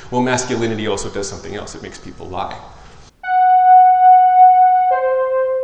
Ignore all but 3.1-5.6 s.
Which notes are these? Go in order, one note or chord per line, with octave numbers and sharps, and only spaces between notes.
F#5
C5